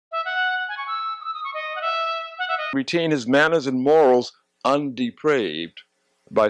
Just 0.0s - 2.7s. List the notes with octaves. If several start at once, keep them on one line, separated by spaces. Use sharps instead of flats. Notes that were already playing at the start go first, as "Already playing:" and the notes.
E5
F#5
G#5
C#6
E6
D#6
E6
D#6
C#6
D#5
F#5
E5
F#5
E5
D#5